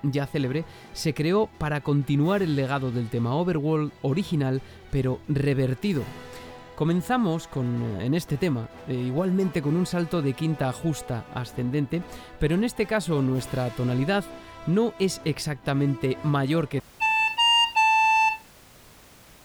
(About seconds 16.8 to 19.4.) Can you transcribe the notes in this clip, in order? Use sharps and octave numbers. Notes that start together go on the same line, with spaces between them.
A5
A#5
A5